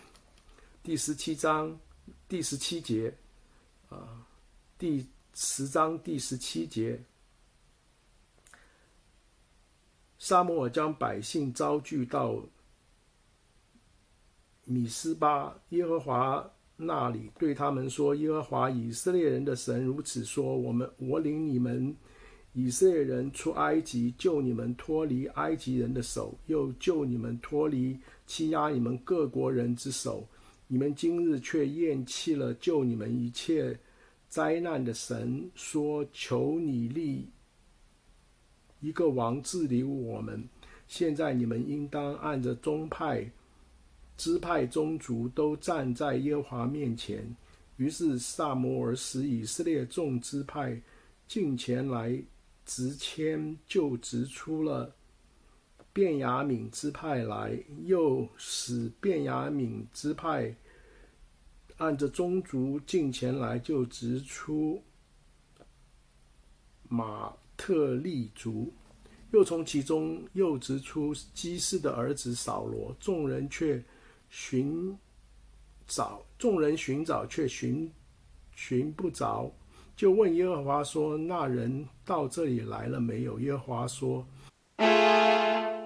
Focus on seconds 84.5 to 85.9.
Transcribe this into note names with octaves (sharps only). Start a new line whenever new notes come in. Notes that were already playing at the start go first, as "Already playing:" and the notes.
A3 F4 G#4